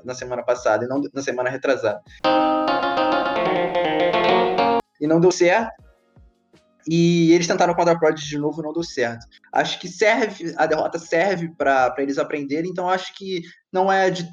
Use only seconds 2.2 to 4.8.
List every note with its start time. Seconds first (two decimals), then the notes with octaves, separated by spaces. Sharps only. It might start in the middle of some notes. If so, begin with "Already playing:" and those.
2.24 C4 D#4
2.68 C#4 F4
2.83 C#4 F4
2.97 C4 D#4
3.12 C#4 F4
3.26 C#4 F4
3.36 F3 A3
3.45 D#3 F#3
3.56 F3
3.75 F3
3.85 D#3
4.00 F3
4.13 F3 A3
4.24 A3
4.29 F#3 A#3
4.58 A#3 C#4